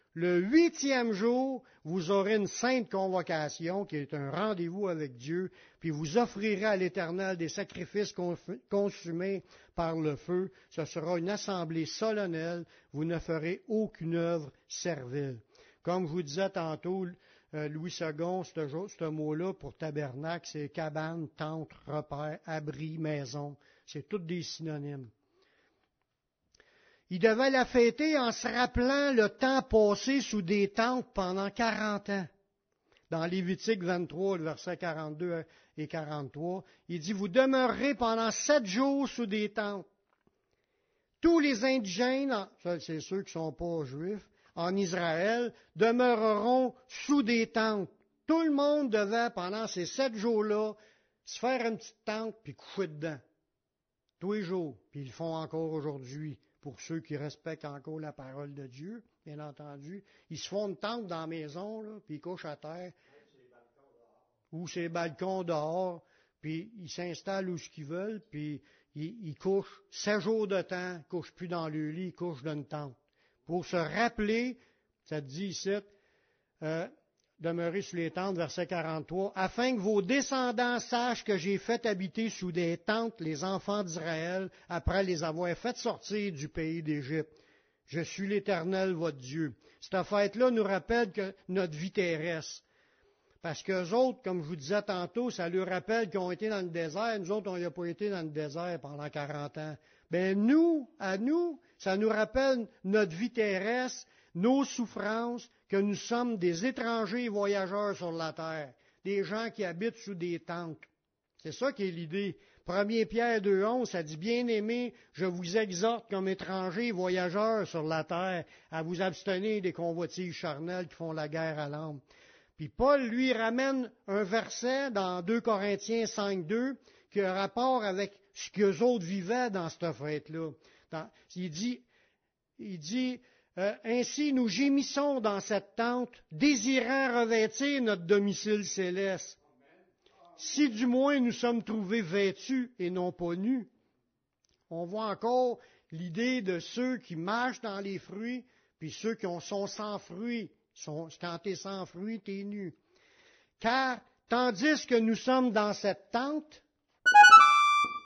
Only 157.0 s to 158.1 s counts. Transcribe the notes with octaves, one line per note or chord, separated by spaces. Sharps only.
F#6
G#5
F#6
E6
D6